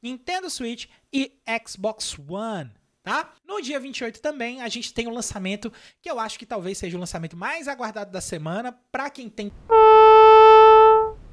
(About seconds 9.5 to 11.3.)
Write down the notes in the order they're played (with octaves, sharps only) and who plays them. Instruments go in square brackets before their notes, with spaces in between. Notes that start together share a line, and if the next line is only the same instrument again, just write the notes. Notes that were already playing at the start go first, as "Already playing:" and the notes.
[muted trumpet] A4